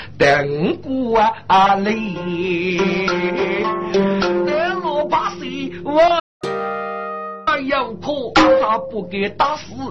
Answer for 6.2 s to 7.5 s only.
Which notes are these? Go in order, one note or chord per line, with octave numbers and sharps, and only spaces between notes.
G3 G4 A#4 D#5 F5 G5